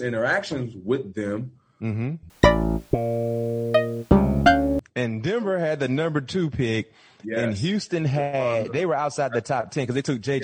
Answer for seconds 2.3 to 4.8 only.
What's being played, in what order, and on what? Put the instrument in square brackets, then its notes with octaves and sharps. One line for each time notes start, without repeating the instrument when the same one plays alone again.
[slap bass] A1 [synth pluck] D5 B5 A#6
[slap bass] A#2
[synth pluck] D#5
[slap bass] C#2 C3 [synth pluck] G3
[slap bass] D2 C#4 [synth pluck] F5 F#6 G6